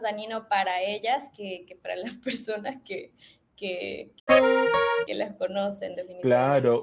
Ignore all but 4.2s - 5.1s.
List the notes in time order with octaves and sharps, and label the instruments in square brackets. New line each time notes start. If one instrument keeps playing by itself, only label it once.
[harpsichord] C4 [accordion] C#5 D#5
[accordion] A#4
[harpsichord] C#5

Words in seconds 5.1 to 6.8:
las conocen definitivamente. Claro,